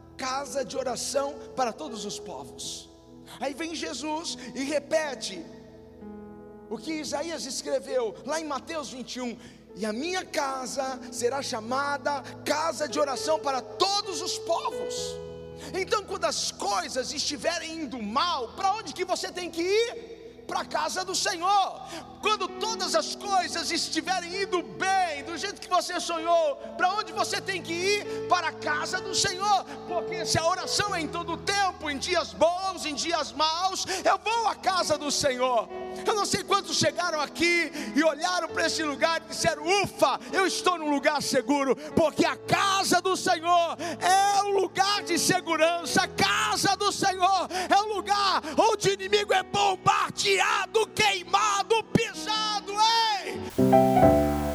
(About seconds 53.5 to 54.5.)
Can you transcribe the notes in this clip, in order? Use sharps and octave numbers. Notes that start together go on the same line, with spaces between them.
C3 G3
E5 G5
F#5
D2 E5 G5